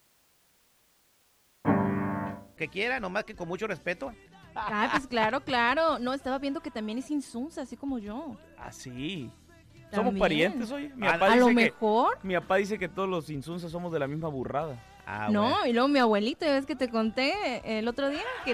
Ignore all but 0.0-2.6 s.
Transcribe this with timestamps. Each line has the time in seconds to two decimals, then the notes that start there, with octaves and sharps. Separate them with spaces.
1.65 A1 D2 G2 G3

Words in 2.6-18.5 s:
que quiera, nomás que con mucho respeto. Ah, pues claro, claro. No, estaba viendo que también es insunza, así como yo. Así. Somos También. parientes, oye. Mi A- papá A dice lo que- mejor. Mi papá dice que todos los insunzas somos de la misma burrada. Ah, no, bueno. y luego mi abuelito, ya ves que te conté el otro día, que